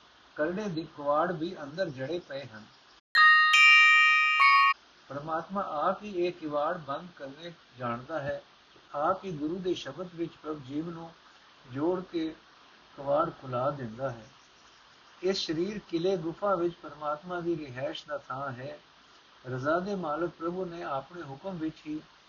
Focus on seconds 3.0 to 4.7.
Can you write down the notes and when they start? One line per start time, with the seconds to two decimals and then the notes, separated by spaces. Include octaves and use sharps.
3.15 D#6 G#6 A#6
3.53 D7 D#7 F7 G7
4.40 C#6 C#7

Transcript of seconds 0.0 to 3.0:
ਕਰੜੇ ਦੀ ਕੁਵਾੜ ਵੀ ਅੰਦਰ ਜੜੇ ਪਏ ਹਨ।